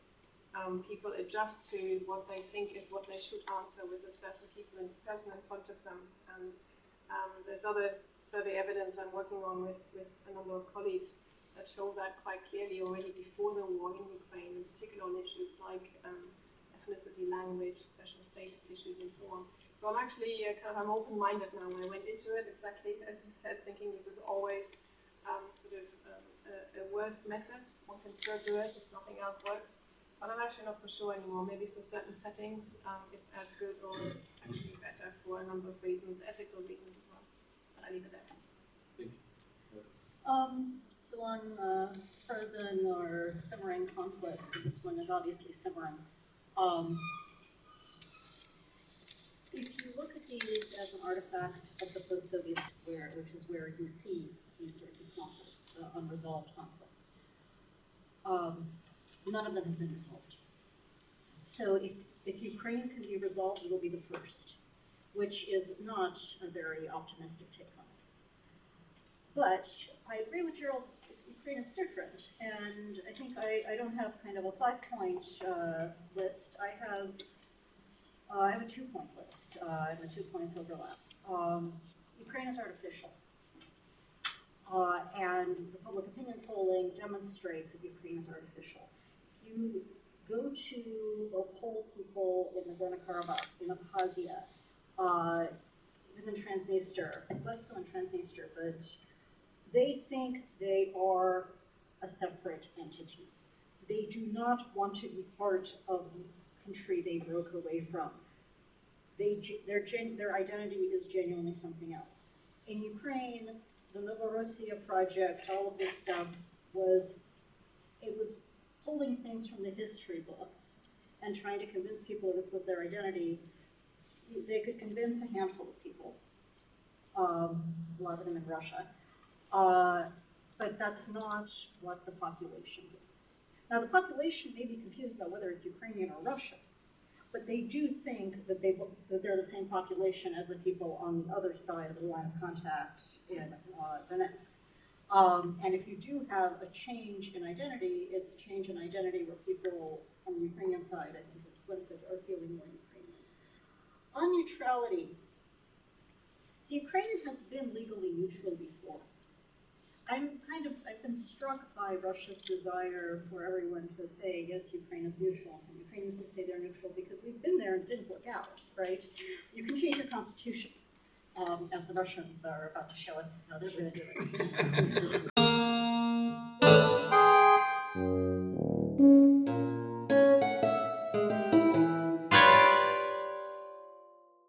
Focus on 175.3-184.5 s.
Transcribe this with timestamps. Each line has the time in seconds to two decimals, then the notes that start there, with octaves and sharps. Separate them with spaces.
175.37 A#3
176.62 A2 D4 B4
177.11 G#4 G5 C6
177.95 F#2
178.52 D#1
178.98 C#4
179.47 A#2
180.10 C#4
180.41 F#5
180.63 E5
181.14 G#3
181.30 G4
181.52 E4
181.74 E3
182.31 F4 G4 B4 C#5 D5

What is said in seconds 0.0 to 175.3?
um, people adjust to what they think is what they should answer with a certain people in person in front of them. And um, there's other survey evidence I'm working on with, with a number of colleagues that show that quite clearly already before the war in Ukraine, in particular on issues like um, ethnicity, language, special status issues, and so on. So I'm actually uh, kind of I'm open-minded now. When I went into it exactly as you said, thinking this is always um, sort of um, a, a worse method. One can still do it if nothing else works but I'm actually not so sure anymore. Maybe for certain settings, um, it's as good or actually better for a number of reasons, ethical reasons as well. But I leave it there. Um, so on uh, frozen or simmering conflicts, so this one is obviously simmering. Um, if you look at these as an artifact of the post-Soviet square, which is where you see these sorts of conflicts, uh, unresolved conflicts, um, none of them have been resolved. So if, if Ukraine can be resolved, it'll be the first, which is not a very optimistic take on this. But I agree with Gerald, Ukraine is different, and I think I, I don't have kind of a five-point uh, list. I have uh, I have a two-point list, uh, and the two points overlap. Um, Ukraine is artificial. Uh, and the public opinion polling demonstrates that Ukraine is artificial. You go to or poll people in Nagorno-Karabakh, in Abkhazia, uh, even in Transnistria, less so in Transnistria, but they think they are a separate entity. They do not want to be part of the country they broke away from. They, their, their identity is genuinely something else. In Ukraine, the Novorossiya project, all of this stuff was, it was pulling things from the history books and trying to convince people this was their identity. They could convince a handful of people, um, a lot of them in Russia, uh, but that's not what the population is. Now, the population may be confused about whether it's Ukrainian or Russian, but they do think that, they, that they're the same population as the people on the other side of the line of contact in uh, Donetsk. Um, and if you do have a change in identity, it's a change in identity where people on the Ukrainian side, I think it's what it says, are feeling more Ukrainian. On neutrality, so Ukraine has been legally neutral before. I'm kind of, I've been struck by Russia's desire for everyone to say, yes, Ukraine is neutral. And Ukrainians will say they're neutral because we've been there and it didn't work out, right? You can change your constitution, um, as the Russians are about to show us how they're going to do it.